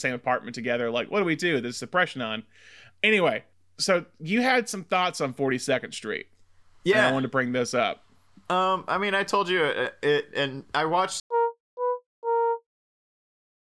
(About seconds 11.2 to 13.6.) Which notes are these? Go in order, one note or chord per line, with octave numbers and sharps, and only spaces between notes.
A#4
B4
A#4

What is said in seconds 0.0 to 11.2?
same apartment together like what do we do there's depression on anyway so you had some thoughts on 42nd street Yeah. and i wanted to bring this up Um, I mean, I told you uh, it, and I watched